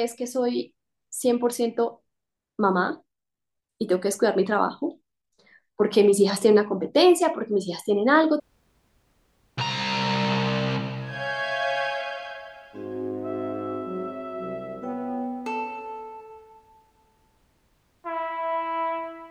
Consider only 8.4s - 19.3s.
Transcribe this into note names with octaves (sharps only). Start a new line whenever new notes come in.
C2 A#5
C#5 E5 F5 G#5 G6 G#6
G#2 C4 F#4
E5
F#3
C2
B3 F4 C#5 G5
A4
E4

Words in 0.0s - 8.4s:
es que soy 100% mamá y tengo que descuidar mi trabajo. porque mis hijas tienen una competencia, porque mis hijas tienen algo,